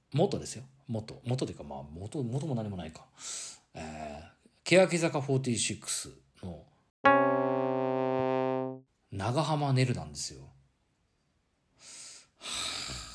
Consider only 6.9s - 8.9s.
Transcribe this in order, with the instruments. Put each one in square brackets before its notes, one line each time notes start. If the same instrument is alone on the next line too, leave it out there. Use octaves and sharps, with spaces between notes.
[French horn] C3 [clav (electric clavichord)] C#4